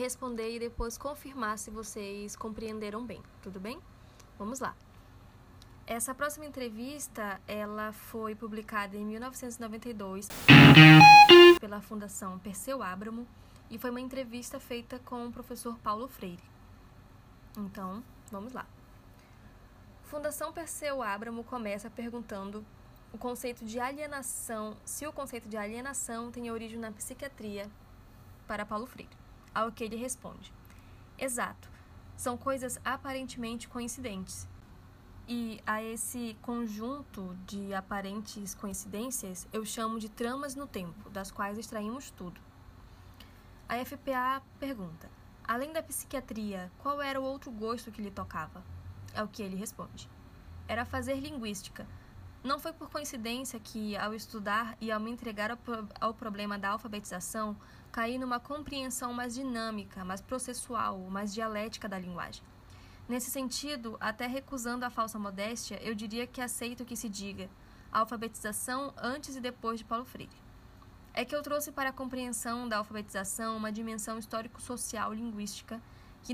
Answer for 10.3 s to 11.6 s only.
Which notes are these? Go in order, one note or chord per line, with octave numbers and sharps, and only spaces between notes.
D#2 C#3
D#3
G#5
F4